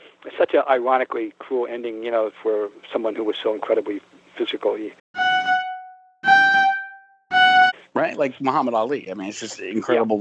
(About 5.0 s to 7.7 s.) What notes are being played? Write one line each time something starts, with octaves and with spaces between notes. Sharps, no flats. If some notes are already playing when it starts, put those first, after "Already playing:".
F#5
G5
F#5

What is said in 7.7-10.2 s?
Right, like Muhammad Ali. I mean, it's just incredible yeah.